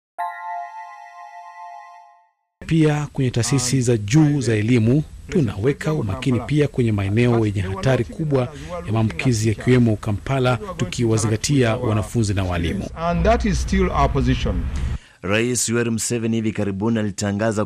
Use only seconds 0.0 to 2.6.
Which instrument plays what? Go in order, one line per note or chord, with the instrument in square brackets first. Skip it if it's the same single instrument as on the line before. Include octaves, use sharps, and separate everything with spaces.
[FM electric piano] F5 G#5 A5 C6 A#6 B6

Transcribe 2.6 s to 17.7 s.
pia kwenye taasisi za juu za elimu tunaweka umakini pia kwenye maeneo yenye hatari kubwa ya maambukizi yakiwemo Kampala, tukiwazingatia wanafunzi na walimu. Rais Yoweri Museveni hivi karibuni alitangaza